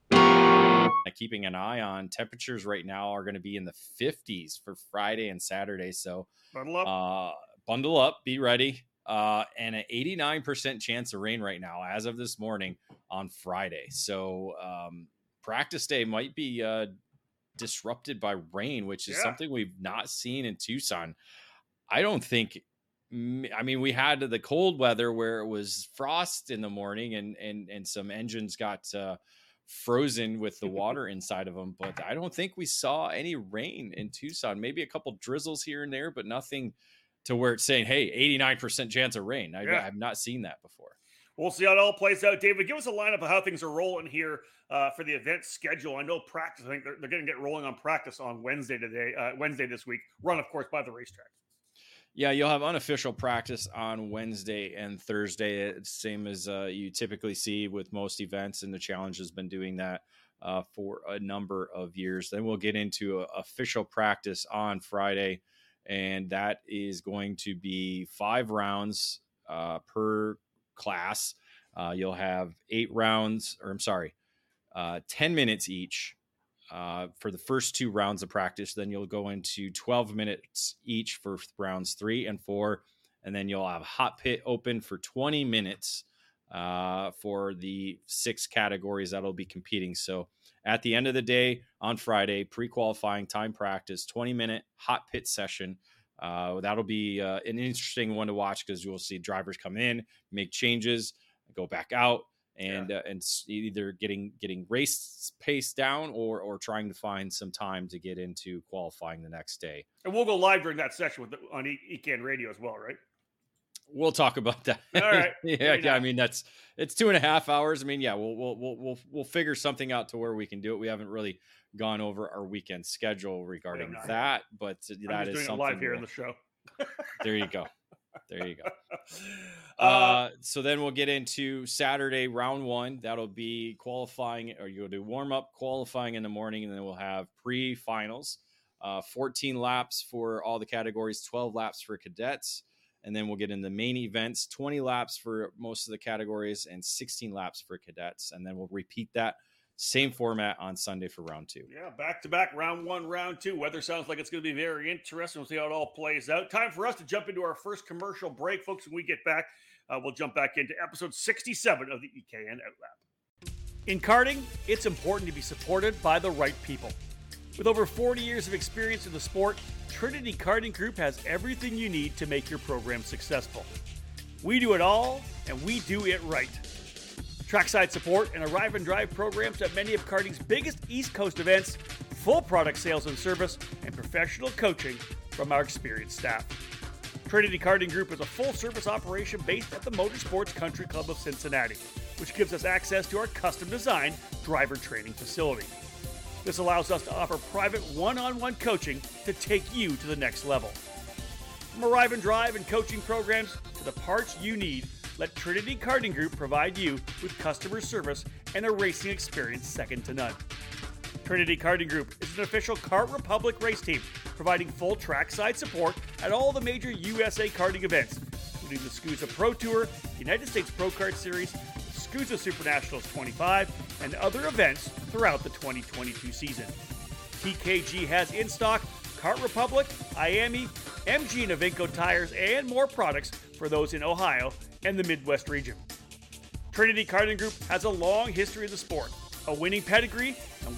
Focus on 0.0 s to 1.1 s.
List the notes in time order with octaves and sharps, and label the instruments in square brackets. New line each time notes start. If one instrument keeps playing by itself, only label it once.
[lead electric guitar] A2 F3 [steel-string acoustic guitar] B3 A#4 [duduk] G4 [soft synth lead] C#6